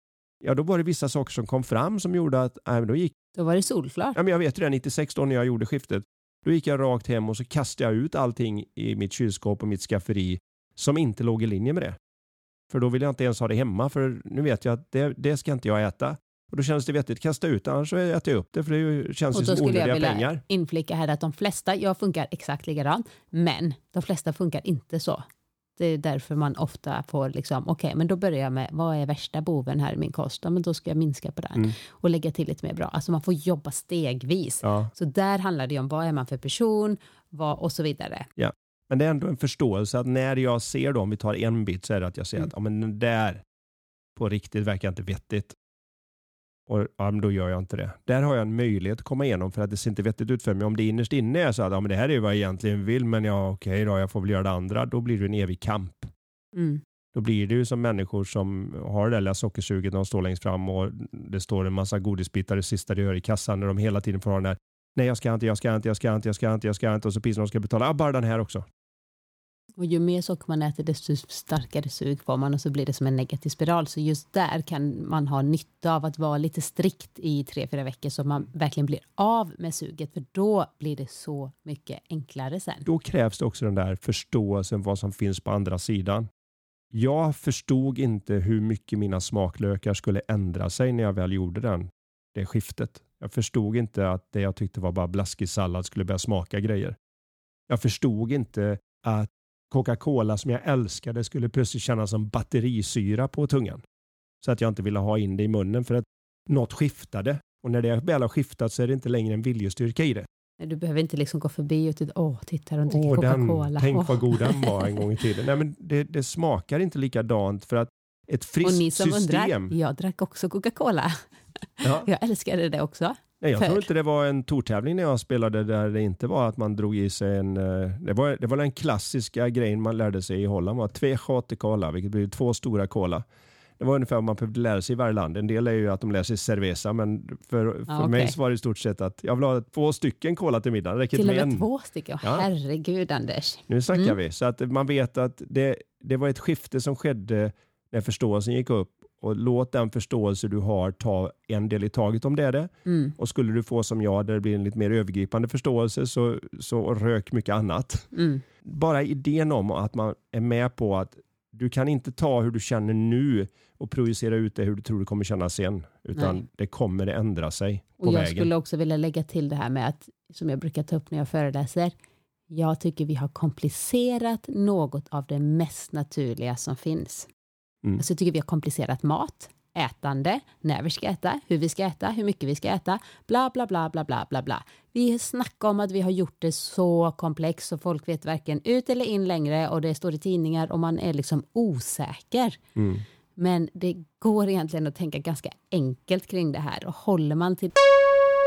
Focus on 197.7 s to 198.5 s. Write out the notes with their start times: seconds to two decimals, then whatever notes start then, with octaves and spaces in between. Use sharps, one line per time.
197.76 C#5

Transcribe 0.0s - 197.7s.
Ja, då var det vissa saker som kom fram som gjorde att nej, men då gick Då var det solklart. Ja, men jag vet det, 96 då när jag gjorde skiftet. Då gick jag rakt hem och så kastade jag ut allting i mitt kylskåp och mitt skafferi som inte låg i linje med det. För då vill jag inte ens ha det hemma, för nu vet jag att det, det ska inte jag äta. Och då känns det vettigt att kasta ut annars så äter jag upp det, för det är ju- känns Och ju då som skulle jag onödiga vilja pengar. inflika här att de flesta, jag funkar exakt likadant, men de flesta funkar inte så. Det är därför man ofta får liksom, okej, men då börjar jag med, vad är värsta boven här i min kost? Ja, men då ska jag minska på den Mm. och lägga till lite mer bra. Alltså man får jobba stegvis. Ja, Så där handlar det om, vad är man för person, vad, och så vidare. Men det är ändå en förståelse att när jag ser då, om vi tar en bit, så är det att jag ser Mm. att ja, men den där på riktigt verkar inte vettigt. Och ja, men då gör jag inte det. Där har jag en möjlighet att komma igenom för att det ser inte vettigt ut för mig. Om det innerst inne är så att ja, men det här är vad jag egentligen vill, men ja, okej då, jag får väl göra det andra. Då blir det en evig kamp. Mm. Då blir det ju som människor som har det där lilla sockersuget när de står längst fram och det står en massa godisbitar det sista de gör i kassan när de hela tiden får ha den där Nej, jag ska inte, jag ska inte, jag ska inte, jag ska inte, jag ska inte och så precis när de ska betala, ja, bara den här också. Och ju mer socker man äter, desto starkare sug får man och så blir det som en negativ spiral. Så just där kan man ha nytta av att vara lite strikt i tre, fyra veckor så man verkligen blir av med suget. För då blir det så mycket enklare sen. Då krävs det också den där förståelsen vad som finns på andra sidan. Jag förstod inte hur mycket mina smaklökar skulle ändra sig när jag väl gjorde den, det skiftet. Jag förstod inte att det jag tyckte var bara blaskig sallad skulle börja smaka grejer. Jag förstod inte att Coca-Cola som jag älskade skulle plötsligt kännas som batterisyra på tungan. Så att jag inte ville ha in det i munnen för att något skiftade. Och när det väl har skiftat så är det inte längre en viljestyrka i det. Du behöver inte liksom gå förbi och titta, åh, titta de dricker Coca-Cola. tänk vad god den var en gång i tiden. Nej, men det, det smakar inte likadant för att ett Och friskt ni som system... undrar, jag drack också Coca-Cola. Ja, Jag älskade det också. Nej, jag för- tror inte det var en tortävling när jag spelade där det inte var att man drog i sig en... eh, Det var, det var den klassiska grejen man lärde sig i Holland var två shot cola, vilket blir två stora cola. Det var ungefär vad man behövde lära sig i varje land. En del är ju att de lär sig cerveza, men för, för Ja, mig okej. så var det i stort sett att jag vill ha två stycken cola till middagen. Räcker Till och med en. två stycken. Ja. Herregud, Anders. Nu snackar Mm. vi. Så att man vet att det, det var ett skifte som skedde när förståelsen gick upp. Och låt den förståelse du har ta en del i taget om det är det. Mm. Och skulle du få som jag, där det blir en lite mer övergripande förståelse, så, så rök mycket annat. Mm. Bara idén om att man är med på att du kan inte ta hur du känner nu och projicera ut det hur du tror du kommer känna sen. Utan Nej. det kommer att ändra sig på Och jag vägen. skulle också vilja lägga till det här med att, som jag brukar ta upp när jag föreläser, jag tycker vi har komplicerat något av det mest naturliga som finns. Mm. Alltså jag tycker vi har komplicerat mat, ätande, när vi ska äta, hur vi ska äta, hur mycket vi ska äta, bla bla bla bla bla bla bla. Vi snackar om att vi har gjort det så komplext så folk vet varken ut eller in längre och det står i tidningar och man är liksom osäker. Mm. Men det går egentligen att tänka ganska enkelt kring det här och håller man till